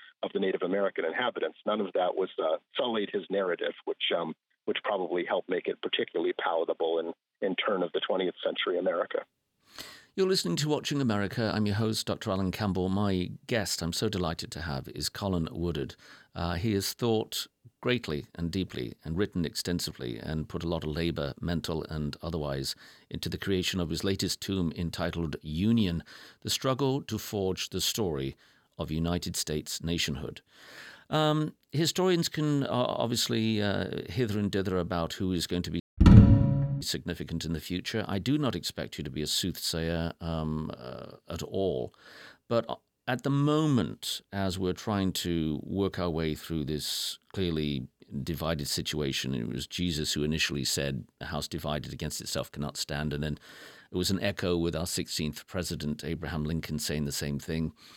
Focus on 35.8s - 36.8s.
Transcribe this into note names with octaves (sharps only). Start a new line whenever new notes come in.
D#3
G2
A2
C#3